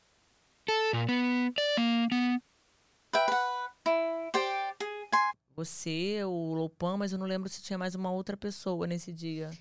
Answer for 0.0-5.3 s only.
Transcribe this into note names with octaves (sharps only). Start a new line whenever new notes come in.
A4
A#2
B3
D5
A#3
B3
B4 E5 G5
B4 F#5
E4
G4 C5 D5 G5
G#4
G#5 C6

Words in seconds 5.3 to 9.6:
você, o Lopan, mas eu não lembro se tinha mais uma outra pessoa nesse dia.